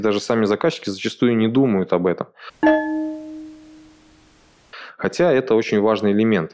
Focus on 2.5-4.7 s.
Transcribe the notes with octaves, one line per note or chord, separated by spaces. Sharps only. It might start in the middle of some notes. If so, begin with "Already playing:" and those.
D#4 D#5